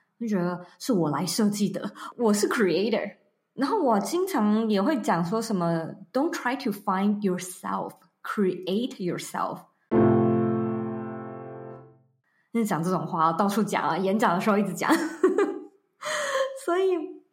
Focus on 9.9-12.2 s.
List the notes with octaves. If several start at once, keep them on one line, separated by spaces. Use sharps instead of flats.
A2 C3 F3 A3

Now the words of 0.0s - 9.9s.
就觉得是我来设计的，我是 creator。然后我经常也会讲说什么，Don't try to find yourself, create yourself。